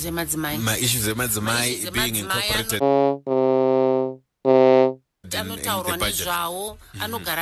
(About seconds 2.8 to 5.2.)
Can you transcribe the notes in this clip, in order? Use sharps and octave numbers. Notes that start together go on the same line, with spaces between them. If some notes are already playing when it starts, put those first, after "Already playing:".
Already playing: C#3
C3
C3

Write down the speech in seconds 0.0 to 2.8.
emadzimai maissues emadzimai Maissues being emadzimai incorporated